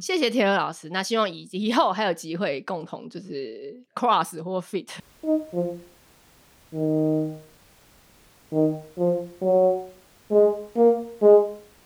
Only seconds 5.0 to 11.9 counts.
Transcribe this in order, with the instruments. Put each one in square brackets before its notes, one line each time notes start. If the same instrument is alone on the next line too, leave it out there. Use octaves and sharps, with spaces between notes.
[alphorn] D#4
F3
D#3
D#3
F3
F#3
G#3
A#3
G#3